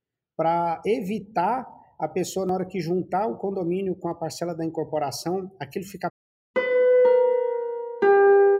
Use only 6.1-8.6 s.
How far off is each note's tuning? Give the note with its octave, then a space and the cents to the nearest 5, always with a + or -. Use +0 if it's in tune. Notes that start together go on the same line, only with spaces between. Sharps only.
B4 +25
A#4 +20
G4 +30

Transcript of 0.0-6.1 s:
para evitar a pessoa, na hora que juntar o condomínio com a parcela da incorporação, aquilo fica